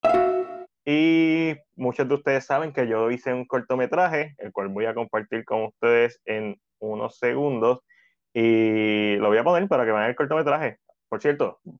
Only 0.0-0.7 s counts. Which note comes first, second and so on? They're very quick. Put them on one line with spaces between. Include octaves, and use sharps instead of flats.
E5 F5 F#4